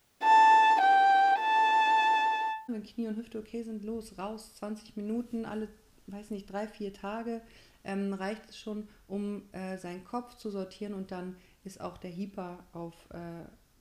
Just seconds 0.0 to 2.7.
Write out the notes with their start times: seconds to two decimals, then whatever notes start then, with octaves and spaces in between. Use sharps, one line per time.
0.23 A5
0.81 G5
1.40 A5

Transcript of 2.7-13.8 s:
Wenn Knie und Hüfte okay sind, los, raus, 20 Minuten, alle, weiß nicht, drei, vier Tage, ähm, reicht es schon, um äh, seinen Kopf zu sortieren und dann ist auch der Hyper auf äh,